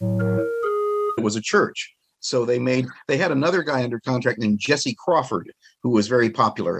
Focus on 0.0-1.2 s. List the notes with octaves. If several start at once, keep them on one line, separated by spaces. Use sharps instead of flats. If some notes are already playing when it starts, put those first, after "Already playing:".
Already playing: A2 F#3
A#4
G#4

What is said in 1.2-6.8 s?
it was a church. So they made they had another guy under contract named Jesse Crawford, who was very popular,